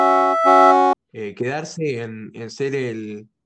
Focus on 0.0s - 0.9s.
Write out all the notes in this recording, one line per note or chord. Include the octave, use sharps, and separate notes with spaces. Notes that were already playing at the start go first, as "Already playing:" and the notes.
Already playing: C#4 F#4 E5
C#4 F#4